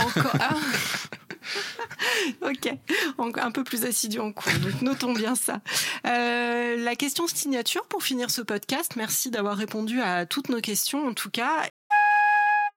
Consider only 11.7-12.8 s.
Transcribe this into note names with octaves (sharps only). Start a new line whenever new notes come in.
G#5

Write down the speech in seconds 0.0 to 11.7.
Encore ah. ok, un peu plus assidu en cours. Donc notons bien ça. Euh, la question signature pour finir ce podcast. Merci d'avoir répondu à toutes nos questions en tout cas.